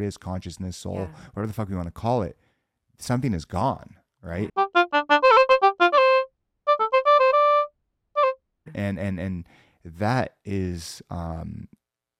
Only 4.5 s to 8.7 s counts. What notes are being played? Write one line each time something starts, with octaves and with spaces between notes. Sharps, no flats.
G4
F4
D4
D4
C5
A4
C5
C5
G4
F4
D5
C5
D5
A4
C5
D5
C5
D5
D5
C5